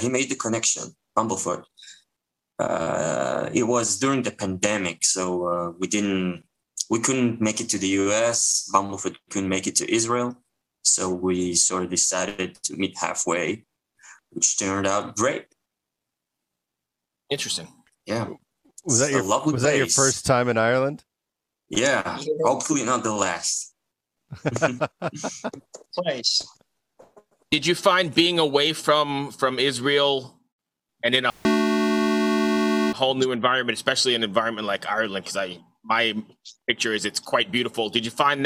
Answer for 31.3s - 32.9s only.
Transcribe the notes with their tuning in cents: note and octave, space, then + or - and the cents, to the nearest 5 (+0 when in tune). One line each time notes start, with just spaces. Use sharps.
A3 +0 D4 +0 F#4 +0